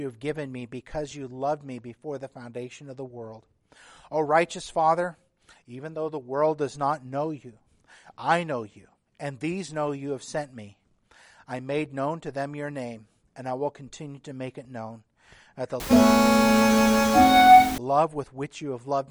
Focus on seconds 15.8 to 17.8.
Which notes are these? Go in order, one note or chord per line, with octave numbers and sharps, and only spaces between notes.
A3 B3 C#4 B4 E5
C4 D#4 F#5